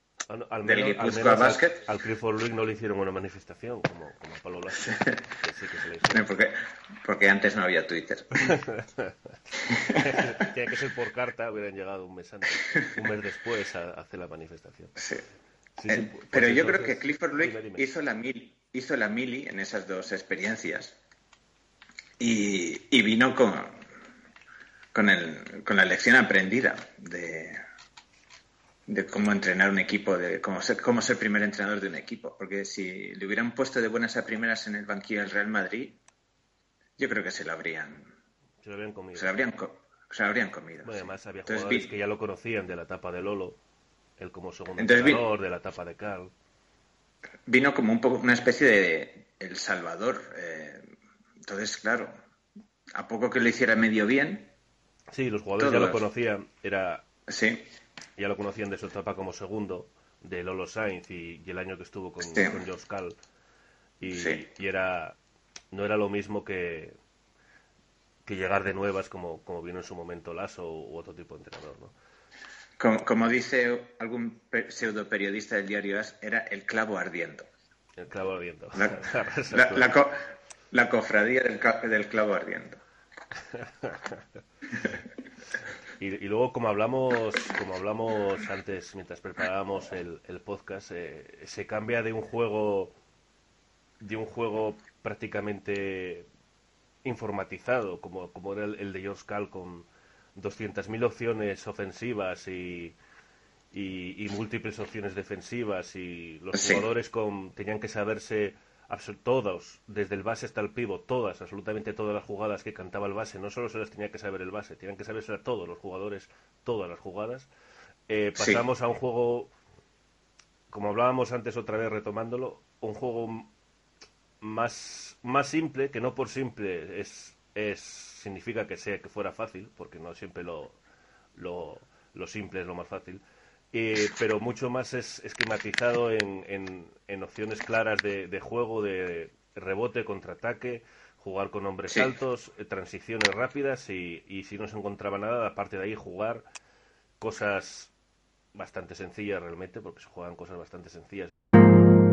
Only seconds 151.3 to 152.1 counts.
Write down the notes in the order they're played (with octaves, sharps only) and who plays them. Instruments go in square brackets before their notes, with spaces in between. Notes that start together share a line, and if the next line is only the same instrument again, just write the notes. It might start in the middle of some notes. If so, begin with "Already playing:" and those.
[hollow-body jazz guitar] G#2 F3 A#3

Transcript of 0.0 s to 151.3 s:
al, menos, al, al, Clifford Luick no le hicieron una manifestación como, como a Pablo Lasso. porque, porque antes no había Twitter. Tiene que ser por carta, hubieran llegado un mes antes, un mes después a, hacer la manifestación. Sí. Eh, pues pero yo creo que Clifford Luick hizo la, mil, hizo la mili en esas dos experiencias y, y vino con, con, el, con la lección aprendida de, de cómo entrenar un equipo, de cómo ser, cómo ser primer entrenador de un equipo. Porque si le hubieran puesto de buenas a primeras en el banquillo del Real Madrid, yo creo que se lo habrían, se lo habrían comido. Se lo habrían, se lo habrían comido. además había jugadores que ya lo conocían de la etapa de Lolo, él como segundo entrenador, de la etapa de Carl. Vino como un poco una especie de El Salvador. Eh, entonces, claro, a poco que lo hiciera medio bien. Sí, los jugadores ya lo conocían. Era Sí ya lo conocían de su etapa como segundo, de Lolo Sainz y, el año que estuvo con, George Cal. Y, era no era lo mismo que, que llegar de nuevas como, como vino en su momento Lasso u otro tipo de entrenador. ¿no? Como, dice algún pseudo periodista del diario As, era el clavo ardiendo. El clavo ardiendo. La, cofradía del, del clavo ardiendo. Y, luego, como hablamos, como hablamos antes, mientras preparábamos el, podcast, eh, se cambia de un juego, de un juego prácticamente informatizado, como, como era el, de George Cal, con 200.000 opciones ofensivas y, y, múltiples opciones defensivas, y los jugadores con, tenían que saberse todos, desde el base hasta el pivo, todas, absolutamente todas las jugadas que cantaba el base, no solo se las tenía que saber el base, tenían que saberse a todos los jugadores, todas las jugadas. Eh, pasamos a un juego, como hablábamos antes otra vez retomándolo, un juego más, más simple, que no por simple es, es significa que sea que fuera fácil, porque no siempre lo, lo, lo simple es lo más fácil pero mucho más es esquematizado en, en, opciones claras de, juego, de rebote, contraataque, jugar con hombres altos, eh, transiciones rápidas y, y, si no se encontraba nada, aparte de ahí jugar cosas bastante sencillas realmente, porque se juegan cosas bastante sencillas.